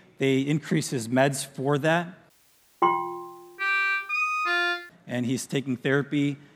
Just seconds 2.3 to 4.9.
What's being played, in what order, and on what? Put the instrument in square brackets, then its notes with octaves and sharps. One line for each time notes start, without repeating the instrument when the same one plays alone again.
[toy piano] F4 G5 C6
[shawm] G4
D#6
F4